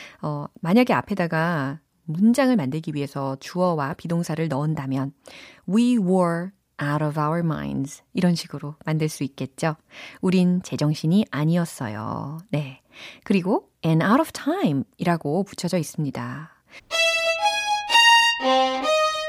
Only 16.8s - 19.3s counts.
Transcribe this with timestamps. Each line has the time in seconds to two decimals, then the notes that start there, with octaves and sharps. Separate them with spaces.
16.92 E5
17.41 G#5
17.90 A#5
18.43 C4
18.86 D#5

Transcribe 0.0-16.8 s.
어, 만약에 앞에다가 문장을 만들기 위해서 주어와 비동사를 넣은다면, we were out of our minds. 이런 식으로 만들 수 있겠죠. 우린 제정신이 아니었어요. 네. 그리고 and out of time 이라고 붙여져 있습니다.